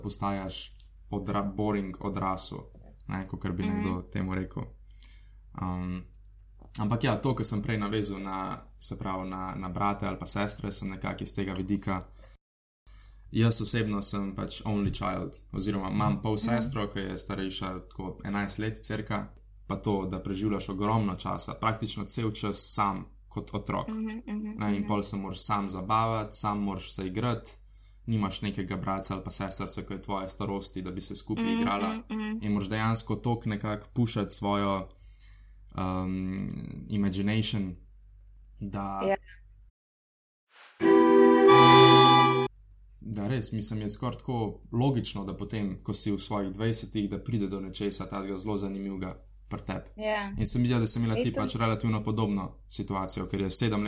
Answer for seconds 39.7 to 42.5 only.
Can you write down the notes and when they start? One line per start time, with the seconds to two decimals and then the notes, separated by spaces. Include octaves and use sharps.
40.81 B3 E4 G4
41.49 C3 G#5 B5 D6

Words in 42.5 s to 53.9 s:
Da res, mislim, je skoraj tako logično, da potem, ko si v svojih 20-ih, da pride do nečesa, ta zelo zanimivega pri tebi. Yeah. Ja. In sem videl, da sem imela ti pač relativno podobno situacijo, ker je sedem